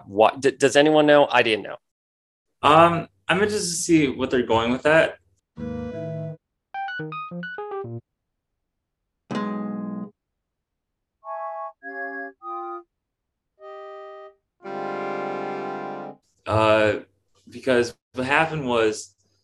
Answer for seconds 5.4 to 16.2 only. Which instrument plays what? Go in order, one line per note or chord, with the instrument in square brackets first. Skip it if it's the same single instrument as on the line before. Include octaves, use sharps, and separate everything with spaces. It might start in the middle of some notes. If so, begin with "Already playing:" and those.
[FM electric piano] D#2 G#2 [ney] A#3 [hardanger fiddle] B4
[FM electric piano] A2 [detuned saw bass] D#3 [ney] E5
[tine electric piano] G5
F#6
D#3
D#6
F3
F#6
G#4
G4
A#2
[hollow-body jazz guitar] B1 G#3
[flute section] E5 G#5 A5 C#6
C#4 G4 F5 G#6
F4 G5 D#6
[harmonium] G4 D#5
[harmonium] D3 G#3 C4 [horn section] G3 F4